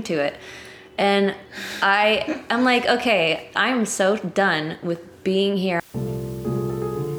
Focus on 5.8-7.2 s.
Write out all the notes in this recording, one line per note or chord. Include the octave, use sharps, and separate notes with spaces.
C2 A#2 F3 A4
C2 A#2 F3 G#4
A4
A4
G#4
D3 F3 A4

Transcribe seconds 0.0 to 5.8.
to it. And I I'm like, okay, I'm so done with being here